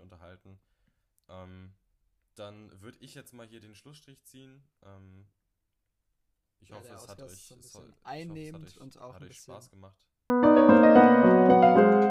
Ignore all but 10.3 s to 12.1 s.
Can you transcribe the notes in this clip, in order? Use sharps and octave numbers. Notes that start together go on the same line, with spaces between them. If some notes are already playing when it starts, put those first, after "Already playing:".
Already playing: B3
D#4 D5
C#5
A#3 C5
D#5
B3 F#5
F#3
B3 F#5
F5
G#3 C5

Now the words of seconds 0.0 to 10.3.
unterhalten. Ähm, dann würde ich jetzt mal hier den Schlussstrich ziehen. Ähm, ich Ja, hoffe, es hat euch, so ich hoffe, es einnehmend hat euch, und auch hat ein euch bisschen- Spaß gemacht.